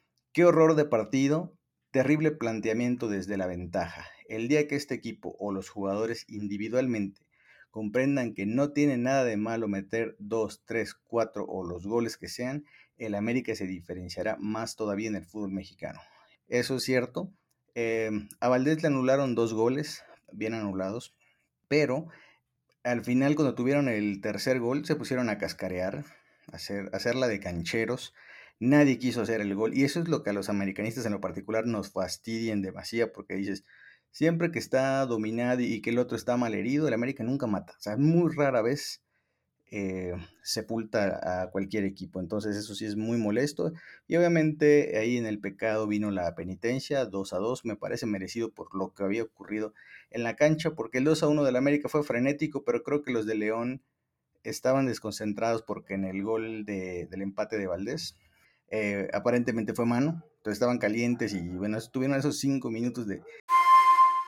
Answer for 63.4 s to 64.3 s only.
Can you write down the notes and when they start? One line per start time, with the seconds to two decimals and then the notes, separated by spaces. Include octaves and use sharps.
63.50 C6